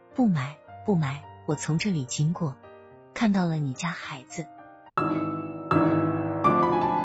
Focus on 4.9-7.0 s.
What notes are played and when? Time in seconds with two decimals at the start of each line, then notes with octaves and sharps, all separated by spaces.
4.97 G#1 G#2 E3 E6
5.71 G#1 G#2 E3 E6
6.44 F2 D3 F3 A3 D4 D6
6.63 B5
6.72 G#5
6.81 A5